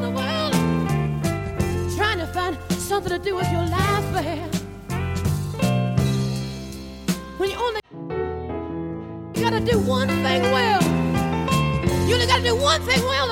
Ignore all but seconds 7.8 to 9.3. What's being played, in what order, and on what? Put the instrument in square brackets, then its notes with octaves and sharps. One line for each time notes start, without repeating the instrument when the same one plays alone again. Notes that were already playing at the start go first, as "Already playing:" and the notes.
[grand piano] C#3 E3
E2 F#4 A4
B2
G#2 E4 G#4
E3
A2
E3